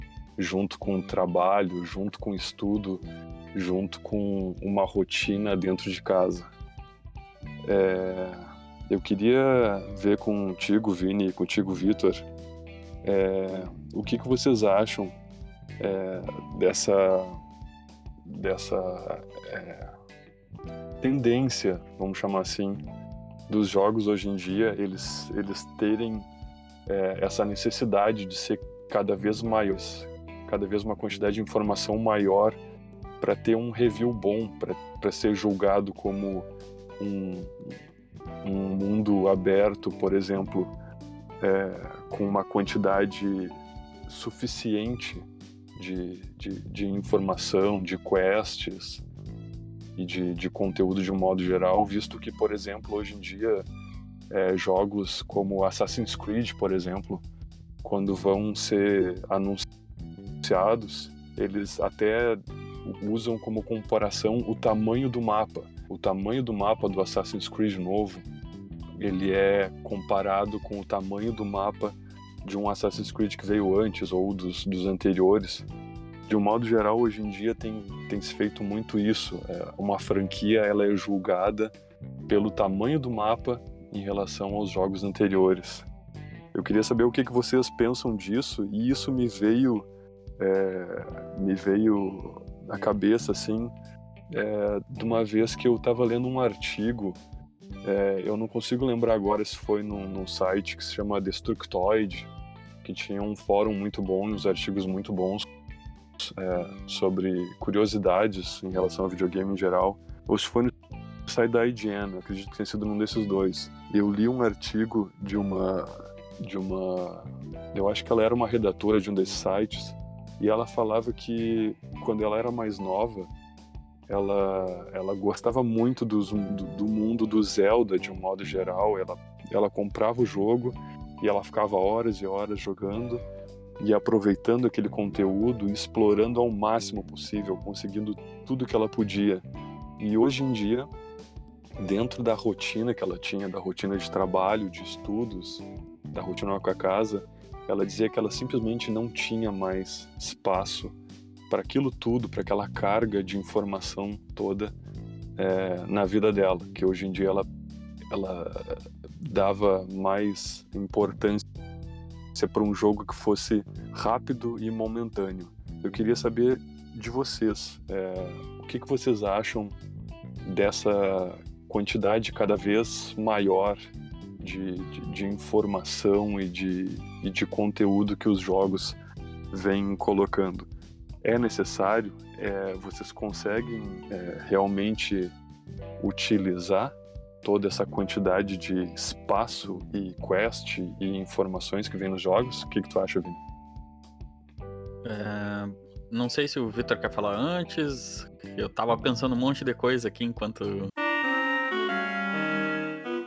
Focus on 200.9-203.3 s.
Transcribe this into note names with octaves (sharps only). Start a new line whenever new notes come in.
D4 E4 A#5
C4 C#4
A3 F#4
G3 C#4 F5
D#3
B3 F4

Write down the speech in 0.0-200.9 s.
junto com o trabalho, junto com o estudo, junto com uma rotina dentro de casa. É, eu queria ver contigo, Vini, e contigo, Vitor, é, o que, que vocês acham é, dessa, dessa é, tendência, vamos chamar assim, dos jogos hoje em dia, eles, eles terem é, essa necessidade de ser cada vez maiores, cada vez uma quantidade de informação maior para ter um review bom, para ser julgado como um, um mundo aberto, por exemplo, é, com uma quantidade suficiente de, de, de informação, de quests e de, de, conteúdo de um modo geral, visto que, por exemplo, hoje em dia, é, jogos como Assassin's Creed, por exemplo, quando vão ser anunciados, eles até usam como comparação o tamanho do mapa. O tamanho do mapa do Assassin's Creed novo ele é comparado com o tamanho do mapa de um Assassin's Creed que veio antes ou dos, dos anteriores. De um modo geral, hoje em dia tem, tem se feito muito isso. É, uma franquia ela é julgada pelo tamanho do mapa em relação aos jogos anteriores. Eu queria saber o que, que vocês pensam disso e isso me veio é, me veio na cabeça assim é, de uma vez que eu estava lendo um artigo é, eu não consigo lembrar agora se foi num, num, site que se chama Destructoid, que tinha um fórum muito bom e uns artigos muito bons é, sobre curiosidades em relação ao videogame em geral, ou se foi no site da IGN, acredito que tenha sido num desses dois. Eu li um artigo de uma de uma eu acho que ela era uma redatora de um desses sites e ela falava que quando ela era mais nova ela, ela gostava muito do, do, mundo do Zelda de um modo geral. Ela, ela comprava o jogo e ela ficava horas e horas jogando e aproveitando aquele conteúdo, explorando ao máximo possível, conseguindo tudo que ela podia. E hoje em dia, dentro da rotina que ela tinha, da rotina de trabalho, de estudos, da rotina com a casa, ela dizia que ela simplesmente não tinha mais espaço para aquilo tudo, para aquela carga de informação toda é, na vida dela, que hoje em dia ela, ela dava mais importância para um jogo que fosse rápido e momentâneo. Eu queria saber de vocês, é, o que, que vocês acham dessa quantidade cada vez maior de, de, de informação e de, e de conteúdo que os jogos vêm colocando é necessário, é, vocês conseguem é, realmente utilizar toda essa quantidade de espaço e quest e informações que vem nos jogos? O que, que tu acha, Vini? É, não sei se o Victor quer falar antes. Eu tava pensando um monte de coisa aqui enquanto